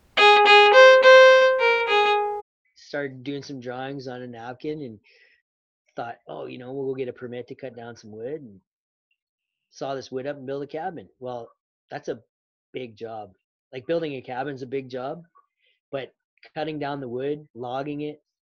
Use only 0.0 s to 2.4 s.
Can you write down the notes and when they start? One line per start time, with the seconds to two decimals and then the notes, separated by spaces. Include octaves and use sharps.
0.17 G#4
0.46 G#4
0.74 C5
1.03 C5
1.60 A#4
1.88 G#4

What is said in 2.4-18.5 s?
started doing some drawings on a napkin and thought, oh, you know, we'll go get a permit to cut down some wood and saw this wood up and build a cabin. Well, that's a big job. Like building a cabin's a big job, but cutting down the wood, logging it,